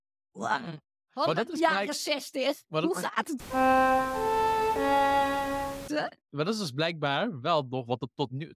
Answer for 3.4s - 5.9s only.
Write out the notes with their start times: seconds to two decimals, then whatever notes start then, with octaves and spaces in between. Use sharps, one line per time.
3.53 C4
4.18 A4
4.79 C#4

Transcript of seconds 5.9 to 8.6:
hè? Maar dat is dus blijkbaar wel nog wat het tot nu...